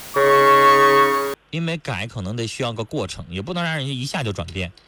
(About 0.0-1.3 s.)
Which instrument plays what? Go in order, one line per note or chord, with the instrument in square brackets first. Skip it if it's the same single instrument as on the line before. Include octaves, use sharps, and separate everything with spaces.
[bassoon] C#3 [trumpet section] D#4 C#6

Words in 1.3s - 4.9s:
因为改可能得需要个过程，也不能让人家一下就转变，